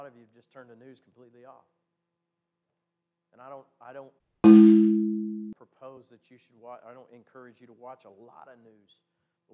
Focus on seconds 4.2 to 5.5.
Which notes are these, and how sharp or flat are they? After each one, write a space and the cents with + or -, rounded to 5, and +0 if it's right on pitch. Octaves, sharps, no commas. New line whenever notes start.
G#3 +35 E4 +0